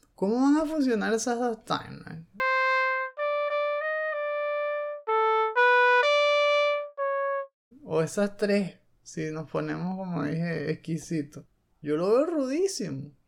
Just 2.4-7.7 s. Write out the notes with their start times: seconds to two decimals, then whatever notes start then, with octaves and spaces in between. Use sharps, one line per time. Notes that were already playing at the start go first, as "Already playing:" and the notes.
Already playing: C5
3.18 D5
3.50 D5
3.81 D#5
4.13 D5
5.08 A4
5.56 B4
6.03 D5
6.98 C#5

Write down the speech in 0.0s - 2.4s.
¿cómo van a funcionar esas dos timelines?